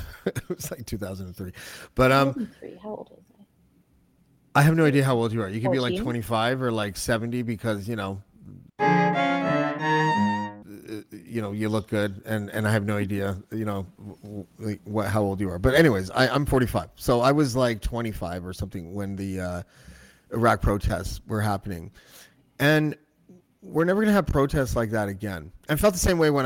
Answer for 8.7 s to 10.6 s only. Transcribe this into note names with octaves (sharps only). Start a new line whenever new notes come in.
D3 F3 G#4
F3 C#4 F5
D3 E5
D#3 A#5
G#2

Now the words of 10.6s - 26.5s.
you know you look good and and i have no idea you know what how old you are but anyways I, i'm 45 so i was like 25 or something when the uh, iraq protests were happening and we're never going to have protests like that again i felt the same way when